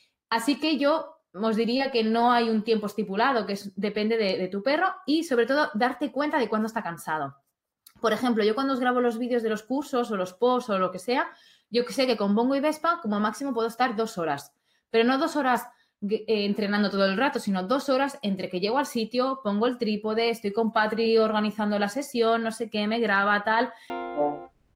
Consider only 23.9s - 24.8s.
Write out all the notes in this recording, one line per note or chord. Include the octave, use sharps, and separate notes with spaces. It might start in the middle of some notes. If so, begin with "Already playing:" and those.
Already playing: C4 F4 A#4
D3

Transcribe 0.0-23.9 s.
Así que yo os diría que no hay un tiempo estipulado, que depende de, tu perro y sobre todo darte cuenta de cuándo está cansado. Por ejemplo, yo cuando os grabo los vídeos de los cursos o los posts o lo que sea, yo sé que con Bongo y Vespa como máximo puedo estar dos horas, pero no dos horas entrenando todo el rato, sino dos horas entre que llego al sitio, pongo el trípode, estoy con Patri organizando la sesión, no sé qué, me graba tal,